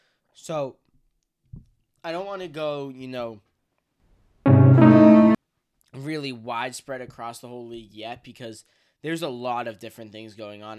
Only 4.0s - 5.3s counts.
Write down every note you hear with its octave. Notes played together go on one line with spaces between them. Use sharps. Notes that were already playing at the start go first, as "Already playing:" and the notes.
G#2 C3 C#4
A3 D#4 E4